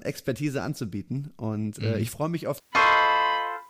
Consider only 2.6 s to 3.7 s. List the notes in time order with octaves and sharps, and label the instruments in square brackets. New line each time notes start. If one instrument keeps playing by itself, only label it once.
[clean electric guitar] F4 A4 C5 [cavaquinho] D#5 C#6 [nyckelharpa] B5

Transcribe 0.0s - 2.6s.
Expertise anzubieten und äh, mhm. ich freue mich auf